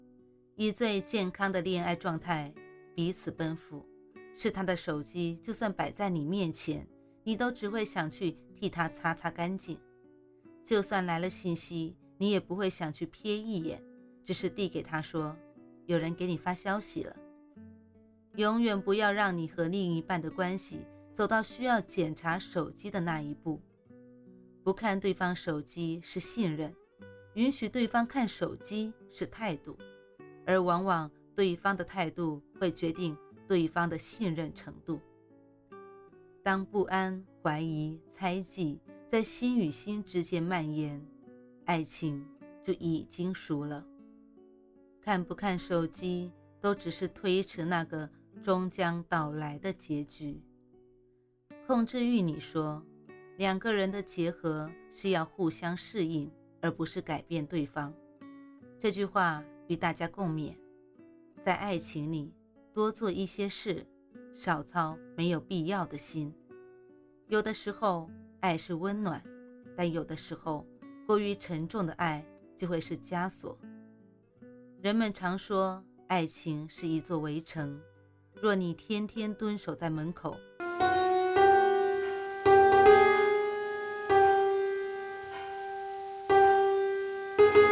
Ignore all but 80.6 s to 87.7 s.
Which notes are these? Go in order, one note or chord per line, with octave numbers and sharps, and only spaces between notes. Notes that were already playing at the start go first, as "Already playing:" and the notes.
Already playing: F4
F#4
G4
G4
G4
G#4
G4
G4
G#4
G#4